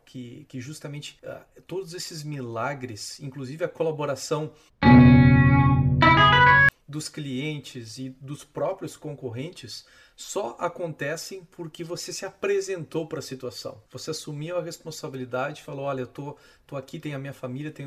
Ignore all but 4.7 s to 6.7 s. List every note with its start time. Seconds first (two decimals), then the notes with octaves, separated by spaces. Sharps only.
4.83 F#1 E2 B2 C#4
6.02 E4
6.17 G#4
6.32 B4
6.47 C#5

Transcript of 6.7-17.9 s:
dos clientes e dos próprios concorrentes só acontecem porque você se apresentou para a situação. Você assumiu a responsabilidade, falou: "Olha, eu tô, tô aqui, tenho a minha família, tenho